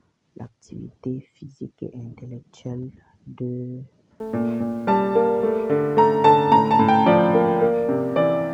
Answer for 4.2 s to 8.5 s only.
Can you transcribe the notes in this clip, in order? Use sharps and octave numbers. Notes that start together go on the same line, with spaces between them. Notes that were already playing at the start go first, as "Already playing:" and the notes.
Already playing: A3
A#2
A#2
G3 A5
A#3
A3
D3
A3 A#5
D3 A5
A2 A#5
A5
A2
G5
F3 D5
A#3
A#3
C3
E3 D5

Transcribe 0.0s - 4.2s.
l'activité physique et intellectuelle de